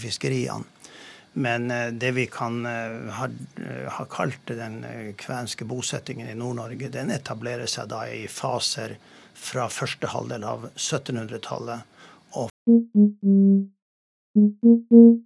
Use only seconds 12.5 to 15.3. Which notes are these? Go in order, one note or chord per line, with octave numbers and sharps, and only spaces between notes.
A#3
G#3
G3
G#3
A#3
A#3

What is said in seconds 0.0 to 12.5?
fiskeriene. Men det vi kan ha, ha, kalt den kvenske bosettingen i Nord-Norge, den etablerer seg da i faser fra første halvdel av 1700-tallet og